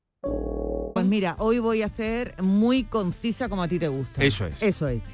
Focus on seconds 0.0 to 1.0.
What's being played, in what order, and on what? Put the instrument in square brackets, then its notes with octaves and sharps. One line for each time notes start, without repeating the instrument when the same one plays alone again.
[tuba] D#1 [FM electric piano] A1 D4 C#5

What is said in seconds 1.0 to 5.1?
Pues mira, hoy voy a ser muy concisa como a ti te gusta. Eso es. Eso es.